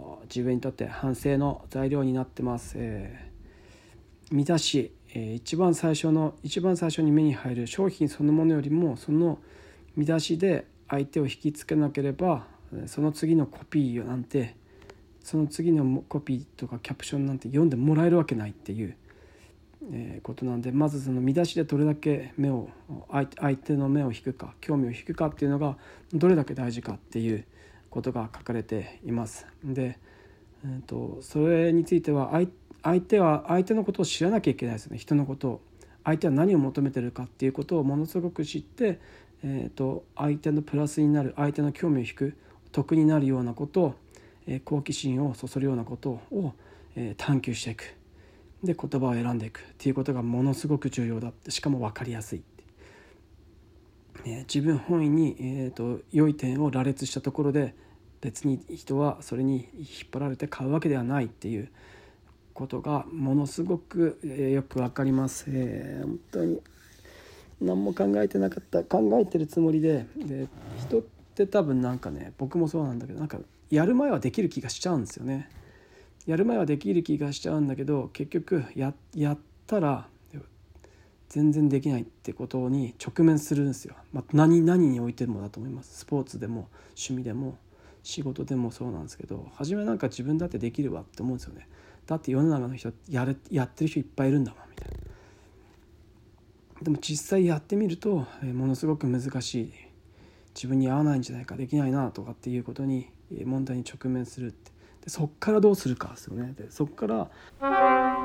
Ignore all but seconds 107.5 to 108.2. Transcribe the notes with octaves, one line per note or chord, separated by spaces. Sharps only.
C#4
G4
C4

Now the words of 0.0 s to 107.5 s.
自分にとって反省の材料になってます。えー、見出し、えー、一番最初の一番最初に目に入る商品そのものよりもその見出しで相手を引きつけなければその次のコピーなんてその次のコピーとかキャプションなんて読んでもらえるわけないっていうえことなんでまずその見出しでどれだけ目を相手の目を引くか興味を引くかっていうのがどれだけ大事かっていうことが書かれています。で、えーと、それについては相手は相手のことを知らなきゃいけないですね人のことを相手は何を求めてるかっていうことをものすごく知って、えーと、相手のプラスになる相手の興味を引く得になるようなことを、えー、好奇心をそそるようなことを、えー、探求していく。で言葉を選んでいくっていうことがものすごく重要だって。しかも分かりやすいえ自分本位に、えーと、良い点を羅列したところで別に人はそれに引っ張られて買うわけではないっていうことがものすごく、えー、よく分かります、えー、本当に。何も考えてなかった。考えてるつもりでで人って多分なんかね僕もそうなんだけどなんかやる前はできる気がしちゃうんですよね。やる前はできる気がしちゃうんだけど結局やったら全然できないってことに直面するんですよ、まあ、何何においてもだと思います。スポーツでも趣味でも仕事でもそうなんですけど初めなんか自分だってできるわって思うんですよね。だって世の中の人やれやってる人いっぱいいるんだもんみたいな。でも実際やってみると、えものすごく難しい。自分に合わないんじゃないかできないなとかっていうことに問題に直面するって。でそこからどうするかですよねでそこから